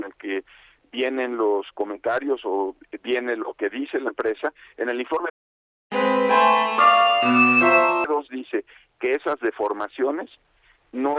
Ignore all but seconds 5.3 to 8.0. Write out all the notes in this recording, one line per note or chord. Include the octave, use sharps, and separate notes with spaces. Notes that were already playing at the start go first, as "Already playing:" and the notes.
G#3 C4 B4
A3 G5 G#5 B5 C6
D5 F5 C#6 D#6 F6
B2 B3 E7
F3 C5 E5 A#5 C#6 B6